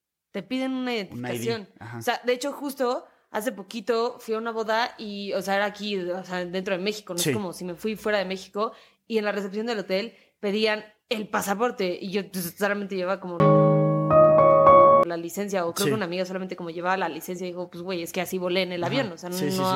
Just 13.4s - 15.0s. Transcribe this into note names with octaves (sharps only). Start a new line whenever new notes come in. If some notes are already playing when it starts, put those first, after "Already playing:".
Already playing: D#3 G#3 C#5 C#6
D#5 D#6
C#5 C#6
C#5 C#6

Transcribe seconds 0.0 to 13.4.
te piden una identificación. ajá. O sea, de hecho, justo hace poquito fui a una boda y, o sea, era aquí, o sea, dentro de México. No Sí. es como si me fui fuera de México y en la recepción del hotel pedían el pasaporte y yo pues, solamente llevaba como